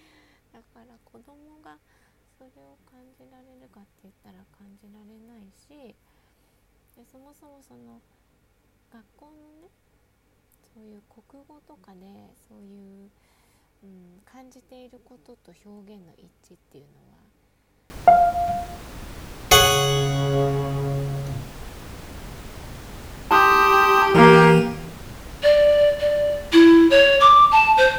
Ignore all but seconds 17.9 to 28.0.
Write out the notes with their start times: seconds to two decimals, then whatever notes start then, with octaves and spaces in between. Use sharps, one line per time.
18.08 F5
19.51 C#3 G#4 C#5 F#5
23.31 G4 A5 C6 D#6
24.15 E3 A#3 G4
25.43 D5
26.00 D5
26.53 E4
26.90 C#5
27.20 D6
27.51 A5
27.77 C5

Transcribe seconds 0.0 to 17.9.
だから子供がそれを感じられるかって言ったら感じられないしでそもそもその学校のねそういう国語とかでそういう、うん、感じていることと表現の一致っていうのは